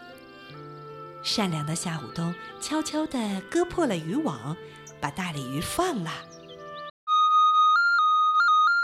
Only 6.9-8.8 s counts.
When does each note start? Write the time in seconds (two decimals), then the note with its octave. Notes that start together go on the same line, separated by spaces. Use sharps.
7.07 D#6
7.30 D#6
7.53 D#6
7.76 F6
7.99 D#6
8.34 D#6
8.40 F6
8.48 D#6
8.67 F6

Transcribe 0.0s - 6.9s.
善良的夏武东悄悄地割破了渔网，把大鲤鱼放了。